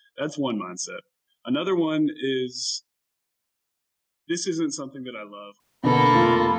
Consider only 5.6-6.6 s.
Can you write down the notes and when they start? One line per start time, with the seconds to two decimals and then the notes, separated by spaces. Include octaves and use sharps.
5.83 B2 D3 A#3 A4 B4 B5
6.14 F1 F4 A6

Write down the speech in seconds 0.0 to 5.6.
That's one mindset. Another one is this isn't something that I love.